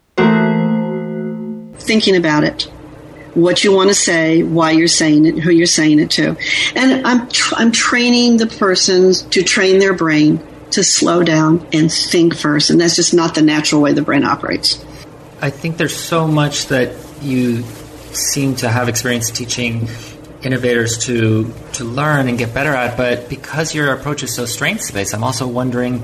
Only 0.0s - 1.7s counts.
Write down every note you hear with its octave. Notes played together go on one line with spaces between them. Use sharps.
E3 A3 A#3 F#4 C5